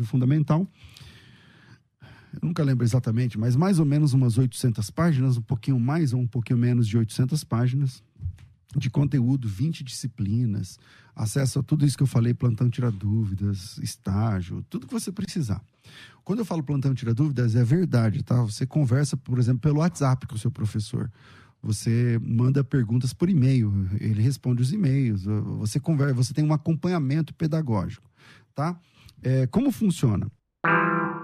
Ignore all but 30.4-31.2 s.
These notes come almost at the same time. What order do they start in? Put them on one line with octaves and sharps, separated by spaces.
E3 G3 F3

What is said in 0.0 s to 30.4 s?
fundamental. Eu nunca lembro exatamente, mas mais ou menos umas 800 páginas, um pouquinho mais ou um pouquinho menos de 800 páginas de conteúdo, 20 disciplinas, acesso a tudo isso que eu falei, plantão tira dúvidas, estágio, tudo que você precisar. Quando eu falo plantão tira dúvidas, é verdade, tá? Você conversa, por exemplo, pelo WhatsApp com o seu professor. Você manda perguntas por e-mail, ele responde os e-mails, você conversa, você tem um acompanhamento pedagógico, tá? É, como funciona?